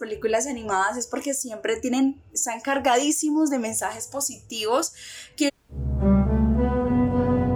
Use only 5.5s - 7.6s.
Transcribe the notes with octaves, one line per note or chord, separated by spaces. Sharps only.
C#2 B2
G3
A3
B3
F#1 E2 B2 B3
B3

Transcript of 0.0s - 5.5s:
películas animadas, es porque siempre tienen, están cargadísimos de mensajes positivos que